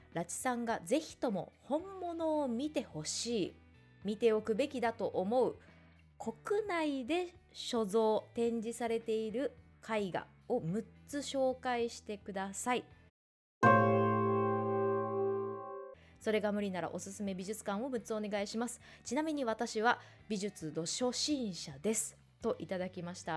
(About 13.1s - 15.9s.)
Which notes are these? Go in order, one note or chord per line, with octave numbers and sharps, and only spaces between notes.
A2 G4 C5 C#5 F5